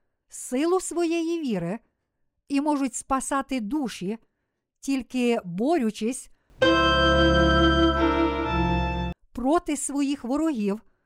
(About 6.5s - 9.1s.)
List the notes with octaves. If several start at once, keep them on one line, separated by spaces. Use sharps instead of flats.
C#2 F3 E4 C5 G6
D4 A#4
C2 F3 A5